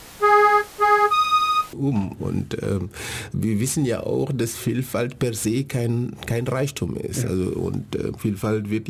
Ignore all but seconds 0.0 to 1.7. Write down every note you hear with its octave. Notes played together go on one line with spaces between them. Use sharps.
G#4
G#4
D#6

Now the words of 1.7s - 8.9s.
um? Und ähm, wir wissen ja auch, dass Vielfalt per se kein, kein Reichtum ist. Also, und äh, Vielfalt wird